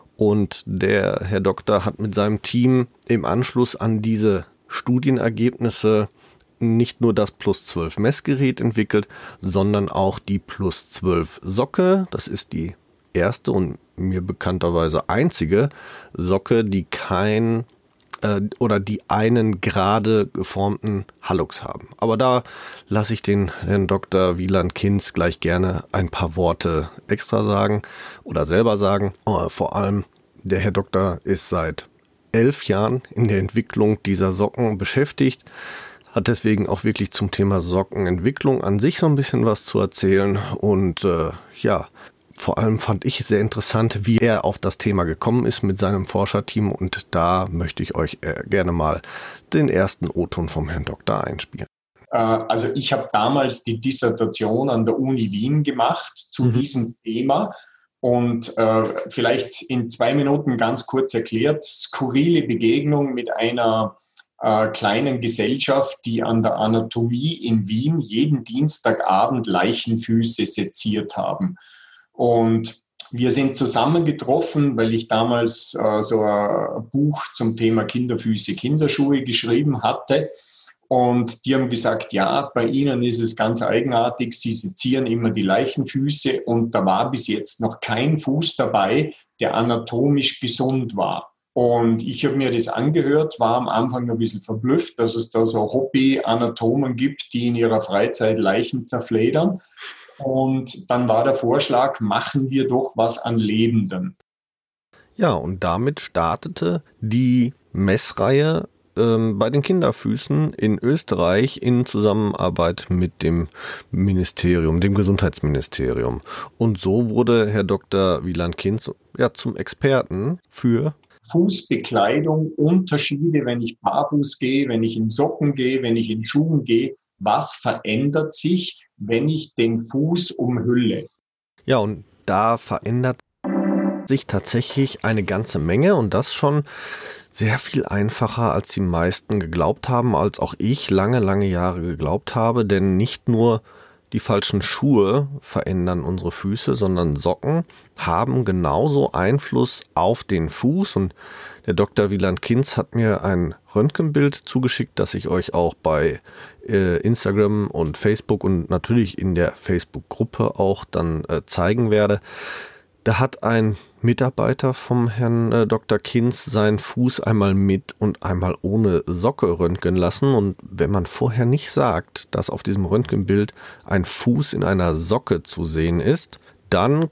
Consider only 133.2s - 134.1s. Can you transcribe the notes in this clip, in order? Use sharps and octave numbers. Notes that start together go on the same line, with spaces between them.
F#3 G3 C4 D4 E4